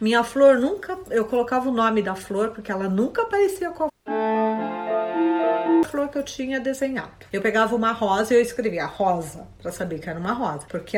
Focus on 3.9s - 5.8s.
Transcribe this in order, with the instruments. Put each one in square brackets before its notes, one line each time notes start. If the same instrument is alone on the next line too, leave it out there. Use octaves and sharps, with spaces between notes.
[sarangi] A3 [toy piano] D4
[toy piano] A4 E5
[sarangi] F3 [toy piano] D4
[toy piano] A4 E5
E4
A#4 E5
E4